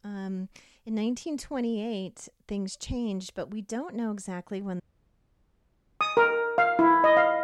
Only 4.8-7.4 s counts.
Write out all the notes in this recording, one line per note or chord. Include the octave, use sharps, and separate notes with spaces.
D#6
A#4
F5
E4
D#5
F5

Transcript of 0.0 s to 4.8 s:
Um, in 1928, things changed, but we don't know exactly when